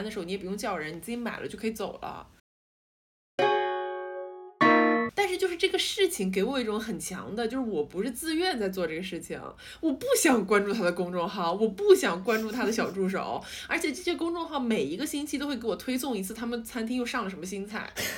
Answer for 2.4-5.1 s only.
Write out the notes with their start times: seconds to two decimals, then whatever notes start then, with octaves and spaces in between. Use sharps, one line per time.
3.39 F#4 G#4 C#5
4.61 F3 A#3 D#4 F4 A#4 C#6 A6 B6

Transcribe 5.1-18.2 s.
但是就是这个事情给我一种很强的，就是我不是自愿在做这个事情，我不想关注他的公众号，我不想关注他的小助手，而且这些公众号每一个星期都会给我推送一次他们餐厅又上了什么新菜，